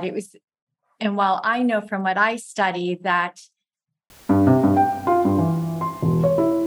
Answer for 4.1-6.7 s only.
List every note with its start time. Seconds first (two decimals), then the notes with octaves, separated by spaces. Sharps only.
4.29 G2
4.47 C3
4.63 G2
4.76 G5
5.07 F4
5.25 G2
5.39 E3
5.81 C6
6.02 E1
6.24 C#5
6.38 E4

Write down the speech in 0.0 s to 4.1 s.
It was, and while I know from what I study that